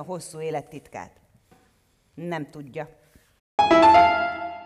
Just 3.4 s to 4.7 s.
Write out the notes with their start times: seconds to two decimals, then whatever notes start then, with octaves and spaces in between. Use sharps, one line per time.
3.59 G#5
3.71 E4
3.82 A5
3.94 F5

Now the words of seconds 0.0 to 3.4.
hosszú élet titkát. Nem tudja.